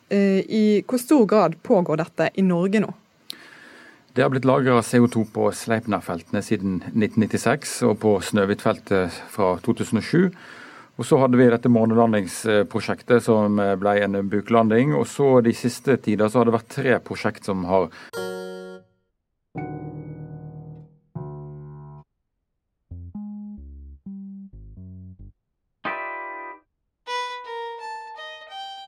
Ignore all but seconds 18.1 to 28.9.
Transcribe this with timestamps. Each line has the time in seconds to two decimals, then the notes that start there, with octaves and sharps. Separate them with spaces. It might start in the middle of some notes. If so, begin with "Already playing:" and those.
18.14 F#3 A#4
19.55 D#1 D3 D#3 F#4 F#5 C#7
21.15 D2
22.91 F2
23.15 G#3
23.57 C#2
24.06 G3
24.53 G#1
24.77 F#2
25.19 G1
25.85 D#4 F4 G4 B4 D5 E5
27.06 B4
27.44 A#4
27.80 A5
28.16 D#5
28.48 G5